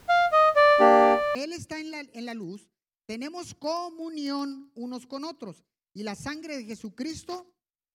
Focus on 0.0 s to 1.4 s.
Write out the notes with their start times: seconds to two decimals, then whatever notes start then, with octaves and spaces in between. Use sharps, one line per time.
0.09 F5
0.32 D#5
0.56 D5
0.80 A#3 D4 G4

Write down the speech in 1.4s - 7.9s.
Él está en la, en la luz, tenemos comunión unos con otros. Y la sangre de Jesucristo,